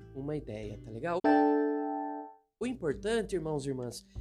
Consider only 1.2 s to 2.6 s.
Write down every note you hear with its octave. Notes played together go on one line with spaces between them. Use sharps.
D4 A4 E5 G5 A5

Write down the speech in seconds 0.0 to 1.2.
uma ideia, tá legal?